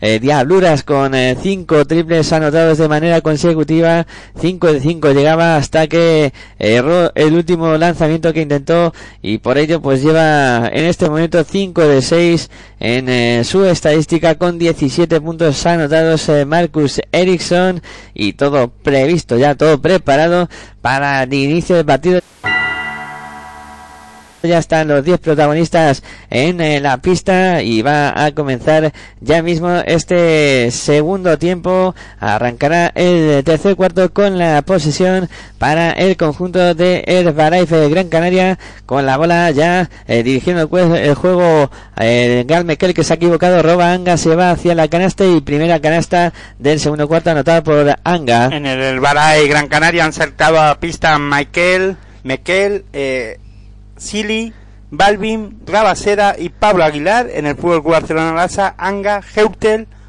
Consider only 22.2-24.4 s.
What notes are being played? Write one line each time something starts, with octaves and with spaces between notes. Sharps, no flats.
D2 F6 B6 F7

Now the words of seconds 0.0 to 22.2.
diabluras con cinco triples anotados de manera consecutiva 5 de 5 llegaba hasta que erró el último lanzamiento que intentó y por ello pues lleva en este momento 5 de 6 en eh, su estadística con 17 puntos anotados eh, Marcus Ericsson y todo previsto ya todo preparado para el inicio del partido.